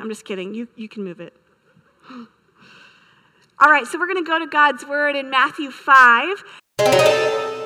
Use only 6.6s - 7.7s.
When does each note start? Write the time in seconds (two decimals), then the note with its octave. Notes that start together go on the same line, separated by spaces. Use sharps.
6.79 G#3
6.86 C4
6.92 F#3
6.99 D#4
7.06 A4